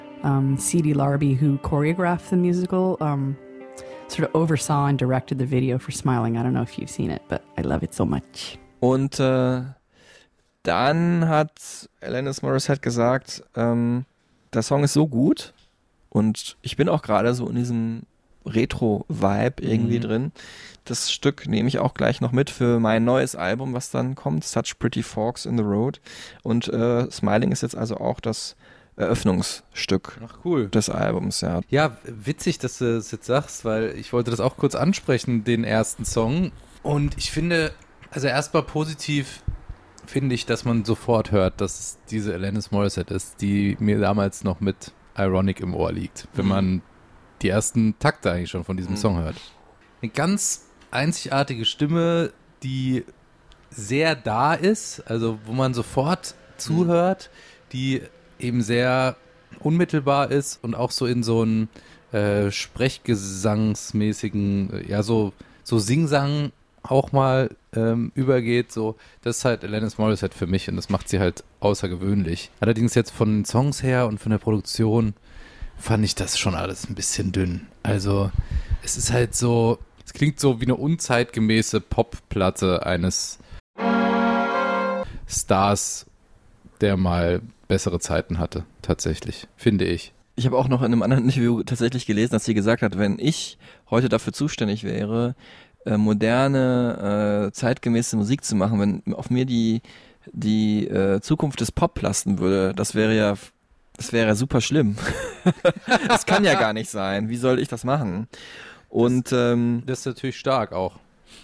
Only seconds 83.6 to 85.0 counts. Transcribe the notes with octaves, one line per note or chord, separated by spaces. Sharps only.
G3 A#3 C#4
C5